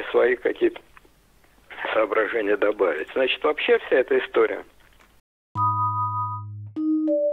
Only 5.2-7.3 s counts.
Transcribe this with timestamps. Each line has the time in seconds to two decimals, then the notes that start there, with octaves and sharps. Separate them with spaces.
5.55 G#2 B5 D#6
6.76 D#4
7.08 D5